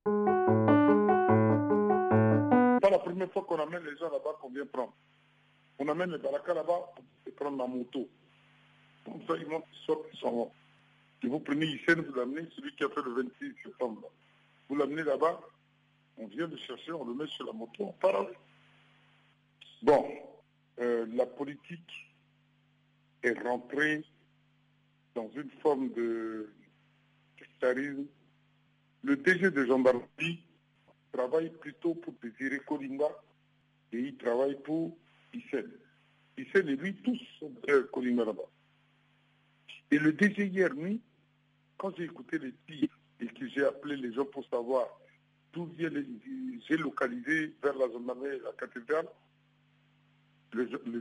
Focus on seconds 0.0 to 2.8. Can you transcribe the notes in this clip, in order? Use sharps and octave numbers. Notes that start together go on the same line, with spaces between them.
G#3
F#4
A2
D4
G#3
F#4
A2
D4
G#3
F#4
A2
D4
B3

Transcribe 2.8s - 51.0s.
pas la première fois qu'on amène les gens là-bas qu'on vient prendre. On amène les barakas là-bas pour prendre la moto. Comme ça, ils montent, ils sortent, ils s'en vont. Si vous prenez Hissène, vous l'amenez, celui qui a fait le 26 septembre. Vous l'amenez là-bas, on vient le chercher, on le met sur la moto, on part Bon, euh, la politique est rentrée dans une forme de sectarisme. Le DG de gendarmerie travaille plutôt pour Désiré Kolinga et il travaille pour Issène. Issène et lui, tous sont euh, Kolinga là-bas. Et le DG hier nuit, quand j'ai écouté les tirs et que j'ai appelé les gens pour savoir d'où vient. J'ai localisé vers la gendarmerie, la cathédrale, le,